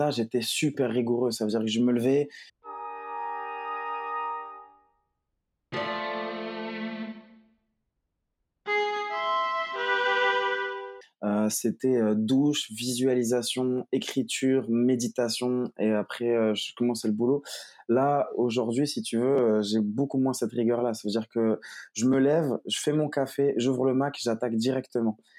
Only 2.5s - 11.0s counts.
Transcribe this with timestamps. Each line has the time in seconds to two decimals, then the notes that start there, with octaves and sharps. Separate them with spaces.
2.65 D4 G4 A#4 G#5 A#5 D#6
5.74 F3 A3 D5
8.67 G#4 C7
9.11 E5 C6
9.74 G4 B4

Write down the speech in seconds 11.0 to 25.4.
euh, c'était euh, douche, visualisation, écriture, méditation, et après, euh, je commençais le boulot. Là, aujourd'hui, si tu veux, j'ai beaucoup moins cette rigueur-là. Ça veut dire que je me lève, je fais mon café, j'ouvre le Mac, j'attaque directement.